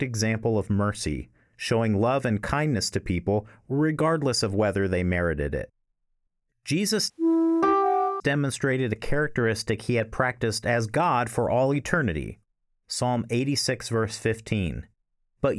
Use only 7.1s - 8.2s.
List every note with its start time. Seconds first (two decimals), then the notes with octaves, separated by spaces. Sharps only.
7.19 E4
7.62 G4
7.83 F#5